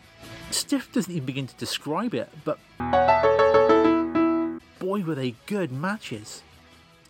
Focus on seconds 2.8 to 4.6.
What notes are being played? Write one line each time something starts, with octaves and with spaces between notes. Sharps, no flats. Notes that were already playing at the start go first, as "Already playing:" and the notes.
Already playing: E2 B2
C#5 F#5
E5 A5
A4 C#5
A4 C#5
A4 C#5
E4 A4
E4
E4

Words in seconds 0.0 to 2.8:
Stiff doesn't even begin to describe it, but